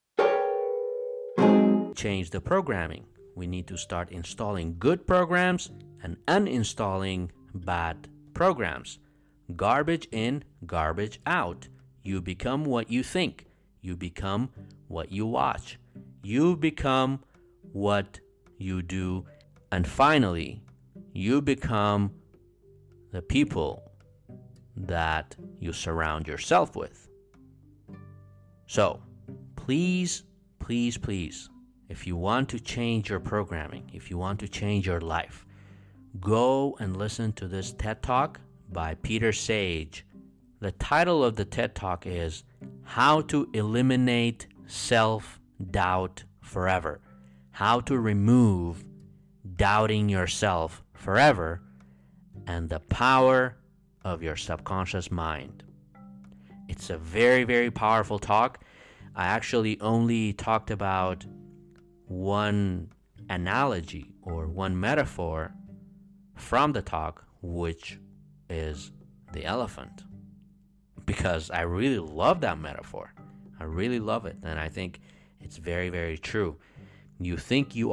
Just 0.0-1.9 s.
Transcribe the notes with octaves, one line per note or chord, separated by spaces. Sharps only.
G#4 A#4 B4 C#5 D5 G5
F#3 G#3 A3 C4 D#4 G#4